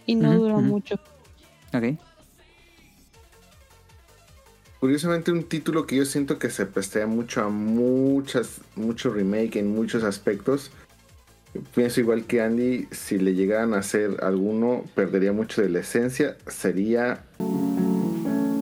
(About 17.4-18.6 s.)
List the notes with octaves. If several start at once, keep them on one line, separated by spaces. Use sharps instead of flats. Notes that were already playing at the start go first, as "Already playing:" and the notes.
Already playing: C#3 F#3 A3
C#3
F#3 A3
E3
A3 C#4